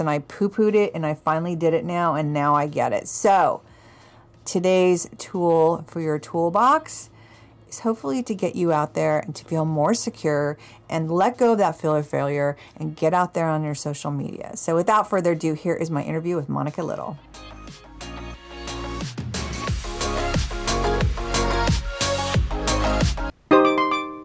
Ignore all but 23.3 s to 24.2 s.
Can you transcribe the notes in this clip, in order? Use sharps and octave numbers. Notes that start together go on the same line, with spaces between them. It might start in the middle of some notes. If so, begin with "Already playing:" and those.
D#4 G4 C5 D#6
D6
C6
D6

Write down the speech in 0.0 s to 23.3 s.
and I poo-pooed it and I finally did it now and now I get it. So, today's tool for your toolbox is hopefully to get you out there and to feel more secure and let go of that fear of failure and get out there on your social media. So, without further ado, here is my interview with Monica Little.